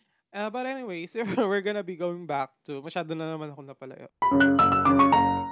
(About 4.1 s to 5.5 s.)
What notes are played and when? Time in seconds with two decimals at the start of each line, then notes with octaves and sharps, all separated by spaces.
4.22 B5
4.31 F#2 C#3
4.40 F#6
4.59 F#1 E6
4.72 E6
4.85 F#2 C#3 D6
4.99 C#6
5.12 F#1 A#5